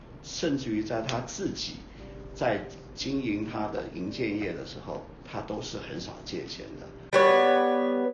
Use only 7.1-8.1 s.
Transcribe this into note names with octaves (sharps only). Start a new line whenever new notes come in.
G3 B3 C#5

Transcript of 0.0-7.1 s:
甚至于在他自己在经营他的营建业的时候，他都是很少借钱的。